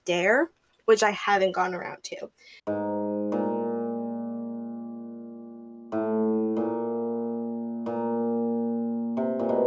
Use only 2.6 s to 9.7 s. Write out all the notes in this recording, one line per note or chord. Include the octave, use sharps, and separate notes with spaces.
G#2
A#2
A2
A#2
A#2
C3
A#2
B2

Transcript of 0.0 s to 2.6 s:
dare, which I haven't gone around to.